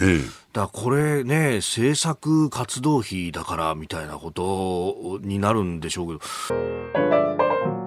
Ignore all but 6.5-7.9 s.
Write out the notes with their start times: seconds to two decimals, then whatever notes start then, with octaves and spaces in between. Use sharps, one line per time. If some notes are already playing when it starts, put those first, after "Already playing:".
Already playing: E2 B2 G#3 A#4 C5
6.94 G2 D3 F3 G#3 B4 C#5
7.11 D5 E5
7.39 C5 D5
7.50 A#4 C5
7.61 A#2 F#3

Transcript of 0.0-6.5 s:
ええ、だこれね、政策活動費だからみたいなことになるんでしょうけど、